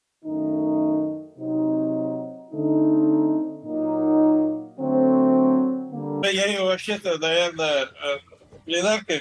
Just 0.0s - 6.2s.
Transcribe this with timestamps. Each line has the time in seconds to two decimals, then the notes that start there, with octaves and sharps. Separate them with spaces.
0.24 F#2 D#3 A3 D#4
1.37 C3 F#3 C4 D#4
2.51 D3 A3 C4 D#4
3.64 A#2 F#3 A#3 D#4
4.78 D3 F#3 A3 C4
5.92 D3 G3 A#3